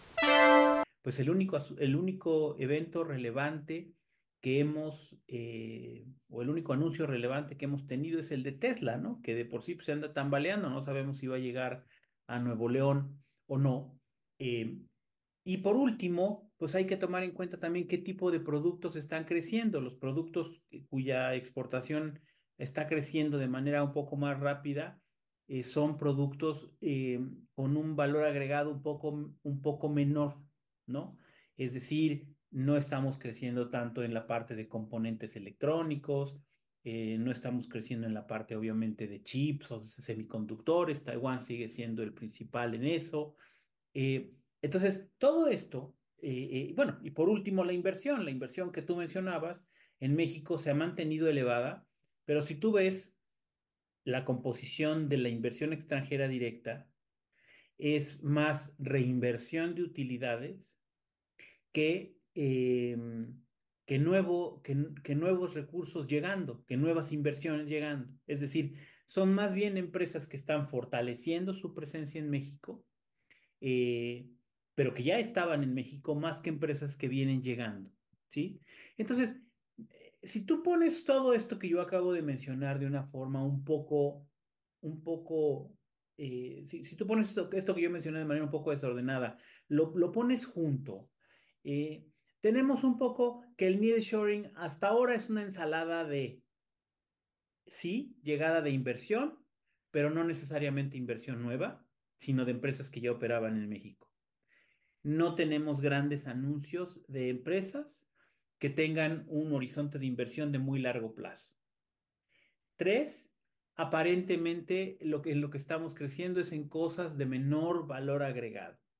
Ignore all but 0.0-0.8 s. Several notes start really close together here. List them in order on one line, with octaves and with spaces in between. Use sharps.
E5 D4 C5